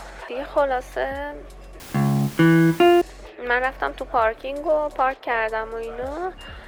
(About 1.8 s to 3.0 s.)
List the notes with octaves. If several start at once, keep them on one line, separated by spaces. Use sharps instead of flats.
C#2
E3
F4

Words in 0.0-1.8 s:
دیگه خلاصه